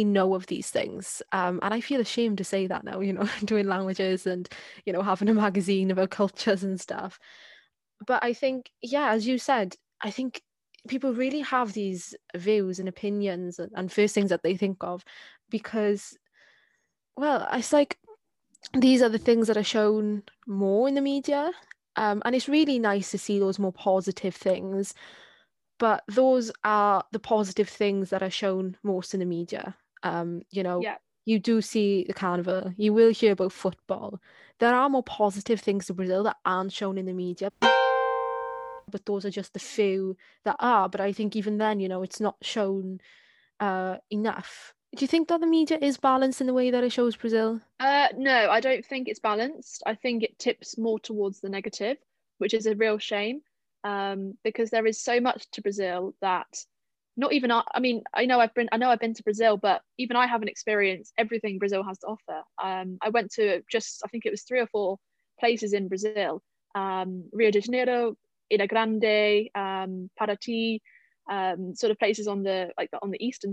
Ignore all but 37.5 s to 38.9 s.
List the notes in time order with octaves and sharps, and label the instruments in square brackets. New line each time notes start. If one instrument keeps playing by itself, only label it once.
[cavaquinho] A#4 C5 G5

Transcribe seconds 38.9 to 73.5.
but those are just the few that are. But I think even then, you know, it's not shown uh, enough. Do you think that the media is balanced in the way that it shows Brazil? Uh, no, I don't think it's balanced. I think it tips more towards the negative which is a real shame um, because there is so much to Brazil that not even I, I mean I know I've been I know I've been to Brazil but even I haven't experienced everything Brazil has to offer. Um, I went to just I think it was three or four places in Brazil um, Rio de Janeiro Ilha Grande um, Paraty um, sort of places on the like on the eastern